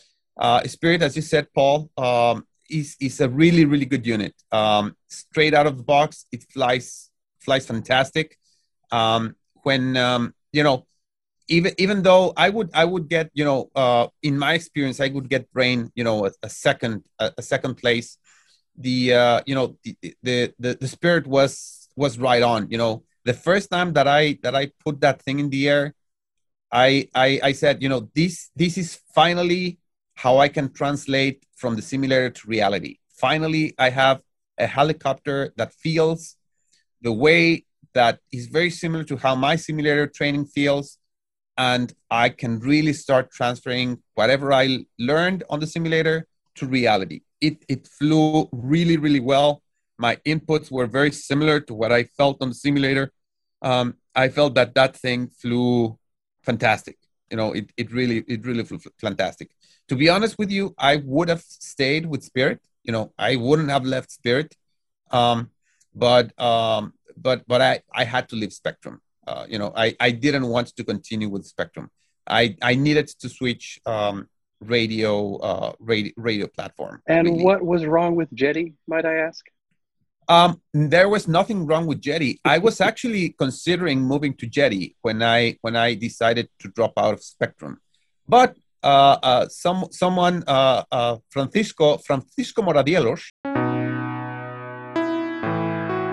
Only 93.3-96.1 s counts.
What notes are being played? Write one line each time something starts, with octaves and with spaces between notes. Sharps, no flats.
C#4
B2 D#4
E4
A2 E3
F#4